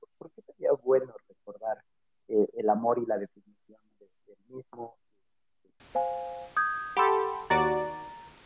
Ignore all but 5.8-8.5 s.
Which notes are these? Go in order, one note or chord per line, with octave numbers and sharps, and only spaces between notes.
C5 F5 G#5
D#6 G6 G#6
G4 A4 F#5 B5 C6
D#2 F#4 D5 A#5 A6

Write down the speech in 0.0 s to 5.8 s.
¿Por, qué sería bueno recordar eh, el amor y la definición del mismo?